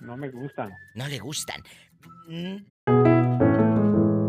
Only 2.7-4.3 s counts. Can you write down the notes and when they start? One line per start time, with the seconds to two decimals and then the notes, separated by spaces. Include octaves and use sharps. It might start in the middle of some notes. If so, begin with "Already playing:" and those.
2.87 B2 G#4
3.05 E4
3.40 A2 E3 C#4
3.58 A3
3.76 G#3
3.93 A2 E3